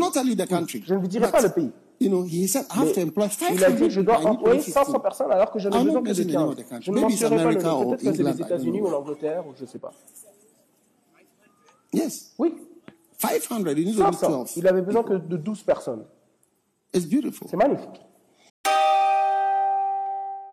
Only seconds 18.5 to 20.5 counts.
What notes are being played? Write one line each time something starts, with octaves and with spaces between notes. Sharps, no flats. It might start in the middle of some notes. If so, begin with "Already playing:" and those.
G4 D#5